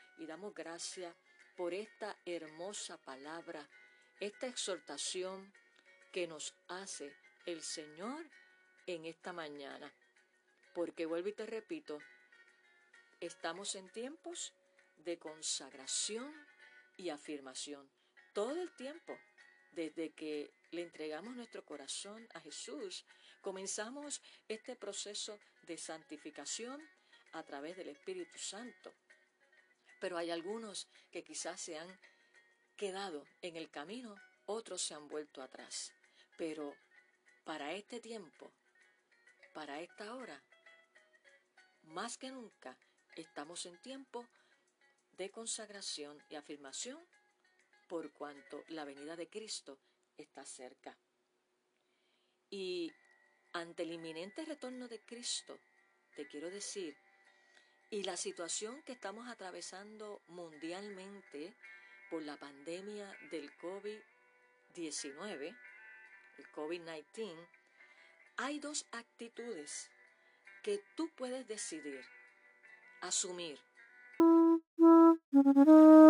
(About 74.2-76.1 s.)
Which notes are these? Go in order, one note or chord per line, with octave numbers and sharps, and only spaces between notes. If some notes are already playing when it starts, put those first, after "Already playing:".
Already playing: E4
E4
C#4
C#4
C#4
D#4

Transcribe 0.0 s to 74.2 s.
y damos gracias por esta hermosa palabra, esta exhortación que nos hace el Señor en esta mañana. Porque vuelvo y te repito, estamos en tiempos de consagración y afirmación. Todo el tiempo, desde que le entregamos nuestro corazón a Jesús, comenzamos este proceso de santificación a través del Espíritu Santo. Pero hay algunos que quizás se han quedado en el camino, otros se han vuelto atrás. Pero para este tiempo, para esta hora, más que nunca estamos en tiempo de consagración y afirmación por cuanto la venida de Cristo está cerca. Y ante el inminente retorno de Cristo, te quiero decir, y la situación que estamos atravesando mundialmente por la pandemia del COVID-19, el COVID-19, hay dos actitudes que tú puedes decidir asumir